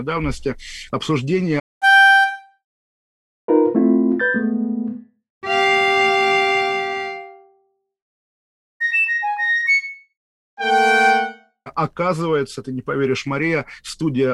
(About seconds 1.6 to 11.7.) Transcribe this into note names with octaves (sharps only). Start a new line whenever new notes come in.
G5
D#4 F4 A#4 B4
A3 C4 E4 F4
B4 G6 A6
G#3 A3 B3
G4 F5
A#6
E7
A#6
G#5
A#6
C#7
A3 A#3 A4 F#5 G5